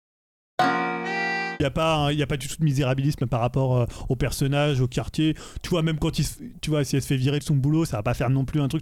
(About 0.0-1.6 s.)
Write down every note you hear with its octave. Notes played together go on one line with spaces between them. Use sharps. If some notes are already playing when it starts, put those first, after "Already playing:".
F3 A#3 C#4 F#5
G4